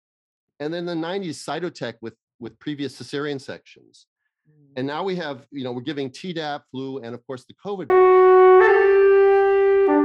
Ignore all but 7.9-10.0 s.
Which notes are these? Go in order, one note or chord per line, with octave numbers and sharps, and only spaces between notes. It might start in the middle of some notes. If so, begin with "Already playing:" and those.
Already playing: F#4
A4
G4
D4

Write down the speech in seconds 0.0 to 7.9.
and then the 90s Cytotec with with previous cesarean sections. Mm. and now we have you know we're giving tdap flu and of course the covid